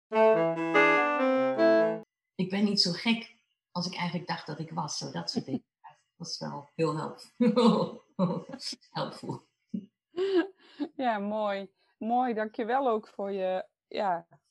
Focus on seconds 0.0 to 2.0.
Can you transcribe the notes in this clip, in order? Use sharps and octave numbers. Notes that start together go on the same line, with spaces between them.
A3
E3
E3
D4 G#4
B3
C4
C3
A3 E4
E3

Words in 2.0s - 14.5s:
Ik ben niet zo gek als ik eigenlijk dacht dat ik was. Zo dat soort dingen. Dat is wel heel helpvol. Ja, mooi. Mooi, dankjewel ook voor je ja,